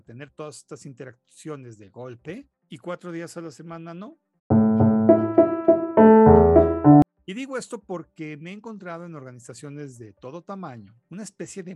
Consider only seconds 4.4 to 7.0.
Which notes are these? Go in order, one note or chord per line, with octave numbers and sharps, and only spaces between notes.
A2
A2
E4
E4
E4
A3
E2
E4
D3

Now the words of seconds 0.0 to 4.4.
tener todas estas interacciones de golpe y cuatro días a la semana no.